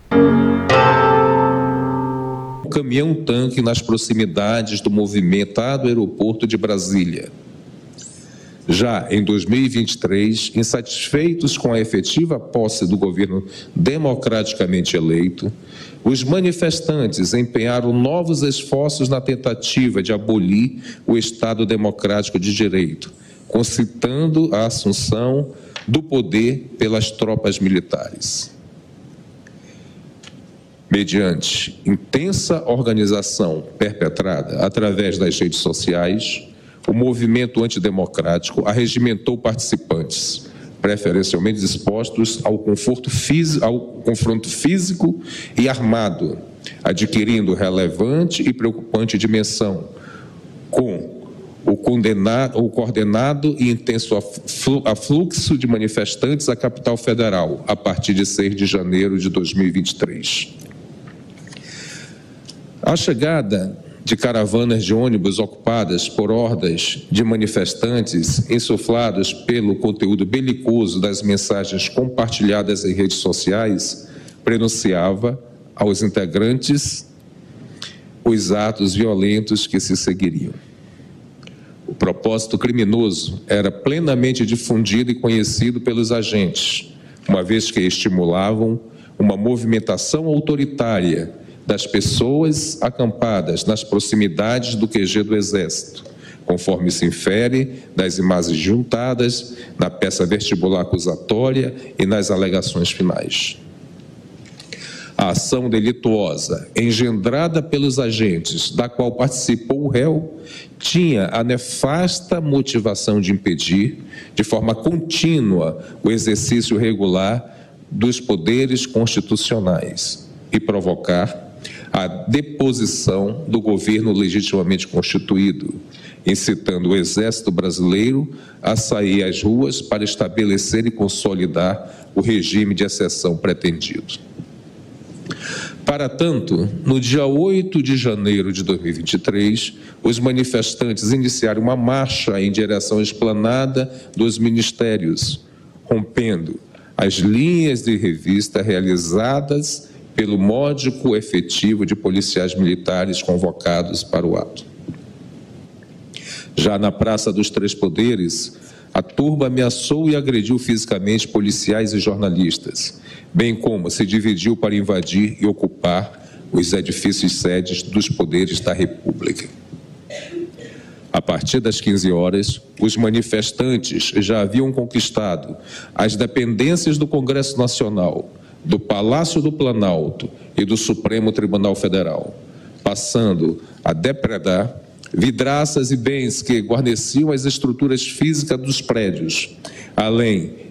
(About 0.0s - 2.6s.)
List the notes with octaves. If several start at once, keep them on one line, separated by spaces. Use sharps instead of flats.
F#2 C#3 A#3
C3 A4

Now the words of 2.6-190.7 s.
caminhão-tanque nas proximidades do movimentado aeroporto de Brasília. Já em 2023, insatisfeitos com a efetiva posse do governo democraticamente eleito, os manifestantes empenharam novos esforços na tentativa de abolir o Estado democrático de direito, concitando a assunção do poder pelas tropas militares. Mediante intensa organização perpetrada através das redes sociais, o movimento antidemocrático arregimentou participantes preferencialmente dispostos ao conforto físico, ao confronto físico e armado, adquirindo relevante e preocupante dimensão, com o, condenado, coordenado e intenso afluxo de manifestantes à capital federal a partir de 6 de janeiro de 2023. A chegada de caravanas de ônibus ocupadas por hordas de manifestantes insuflados pelo conteúdo belicoso das mensagens compartilhadas em redes sociais, prenunciava aos integrantes os atos violentos que se seguiriam. O propósito criminoso era plenamente difundido e conhecido pelos agentes, uma vez que estimulavam uma movimentação autoritária das pessoas acampadas nas proximidades do QG do Exército, conforme se infere das imagens juntadas na peça vestibular acusatória e nas alegações finais. A ação delituosa, engendrada pelos agentes, da qual participou o réu, tinha a nefasta motivação de impedir, de forma contínua, o exercício regular dos poderes constitucionais e provocar a deposição do governo legitimamente constituído, incitando o Exército Brasileiro a sair às ruas para estabelecer e consolidar o regime de exceção pretendido. Para tanto, no dia 8 de janeiro de 2023, os manifestantes iniciaram uma marcha em direção à esplanada dos ministérios, rompendo as linhas de revista realizadas pelo módico efetivo de policiais militares convocados para o ato. Já na Praça dos Três Poderes, a turba ameaçou e agrediu fisicamente policiais e jornalistas, bem como se dividiu para invadir e ocupar os edifícios sedes dos poderes da República. A partir das 15 horas, os manifestantes já haviam conquistado as dependências do Congresso Nacional, do Palácio do Planalto e do Supremo Tribunal Federal, passando a depredar vidraças e bens que guarneciam as estruturas físicas dos prédios, além